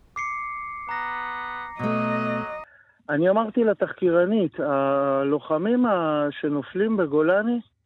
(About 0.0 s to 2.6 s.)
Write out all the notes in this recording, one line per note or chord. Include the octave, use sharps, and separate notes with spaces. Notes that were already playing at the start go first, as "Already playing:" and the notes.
D6 C7 C#7
B3 A#5 A#6
B2 F#3 A3 D#5